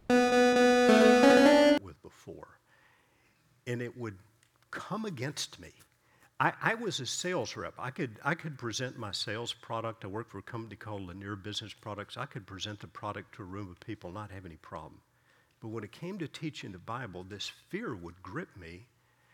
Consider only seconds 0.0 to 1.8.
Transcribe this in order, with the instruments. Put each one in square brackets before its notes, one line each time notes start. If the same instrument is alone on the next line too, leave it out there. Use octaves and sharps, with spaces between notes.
[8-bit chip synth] B3
B3
B3
A3
B3
C#4
B3
C#4
D4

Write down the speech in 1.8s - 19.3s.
with before. And it would come against me. I, I, was a sales rep. I could, I could present my sales product. I worked for a company called Lanier Business Products. I could present the product to a room of people, not have any problem. But when it came to teaching the Bible, this fear would grip me,